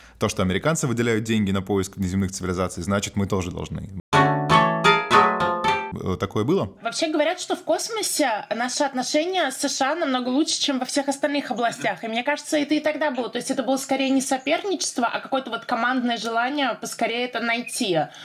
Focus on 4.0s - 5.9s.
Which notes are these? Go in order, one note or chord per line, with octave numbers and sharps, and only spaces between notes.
D3 A3 C#4 F#4
E3 A3 A4 C#5
G#4 A#4 F5 A5
F#3 G#3 A3 B4 E5
F3
G4 A4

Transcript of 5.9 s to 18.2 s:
Э, такое было? Вообще говорят, что в космосе наши отношения с США намного лучше, чем во всех остальных областях. И мне кажется, это и тогда было. То есть это было скорее не соперничество, а какое-то вот командное желание поскорее это найти.